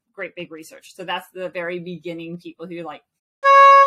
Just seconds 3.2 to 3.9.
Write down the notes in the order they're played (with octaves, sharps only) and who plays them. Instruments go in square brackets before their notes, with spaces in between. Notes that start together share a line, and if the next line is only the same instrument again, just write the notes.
[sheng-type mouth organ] C#5